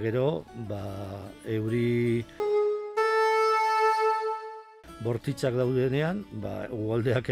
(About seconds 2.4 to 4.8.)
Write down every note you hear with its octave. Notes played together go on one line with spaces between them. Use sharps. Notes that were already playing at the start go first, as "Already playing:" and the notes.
Already playing: G#4
A4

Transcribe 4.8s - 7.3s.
bortitzak daudenean, ba, ugoldeak